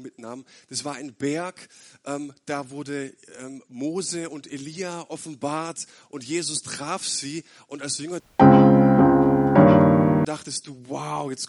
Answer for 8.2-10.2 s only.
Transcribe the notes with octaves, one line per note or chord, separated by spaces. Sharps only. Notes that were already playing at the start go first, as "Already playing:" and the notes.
C#2 C#3 G#3 C4 G5
C#2 C#3 G#3 C4
G2 D#3 A#3 C#5